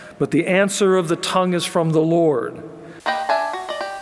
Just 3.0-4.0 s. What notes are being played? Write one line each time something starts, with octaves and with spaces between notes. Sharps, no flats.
A#3 G4 B4 D#5 G5
D4 E5 G#5 A5
F#4
D5 D#5
G4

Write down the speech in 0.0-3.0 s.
but the answer of the tongue is from the Lord.